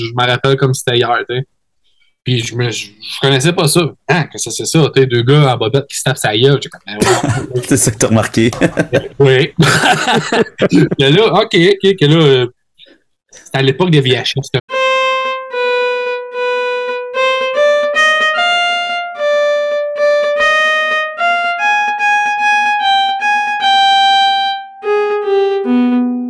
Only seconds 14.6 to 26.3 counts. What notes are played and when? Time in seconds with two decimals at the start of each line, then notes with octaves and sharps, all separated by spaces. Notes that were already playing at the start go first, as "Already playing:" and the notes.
14.71 C5
15.52 B4
16.34 B4
17.15 C5
17.55 D5
17.95 D#5
18.36 F5
19.17 D5
19.97 D5
20.38 D#5
21.19 F5
21.60 G#5
22.00 G#5
22.40 G#5
22.81 G5
23.21 G#5
23.62 G5
24.84 G#4
25.24 G4
25.65 B3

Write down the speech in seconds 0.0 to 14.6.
Je m'en rappelle comme c'était hier. tu sais. Puis je, me, je, je connaissais pas ça. Hein, que ça, c'est ça? tu sais, Deux gars en bobette qui se tapent sa gueule. Ben. C'est ça que t'as remarqué. Oui. que là, OK, OK, que là, euh, c'était à l'époque de VHS que.